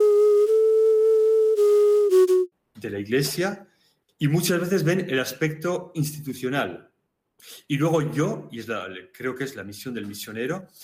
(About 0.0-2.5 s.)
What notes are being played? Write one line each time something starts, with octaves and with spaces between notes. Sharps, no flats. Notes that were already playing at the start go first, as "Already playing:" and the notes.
Already playing: G#4
A4
G#4
F#4
F#4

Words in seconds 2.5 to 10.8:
de la iglesia y muchas veces ven el aspecto institucional. Y luego yo, y creo que es la misión del misionero,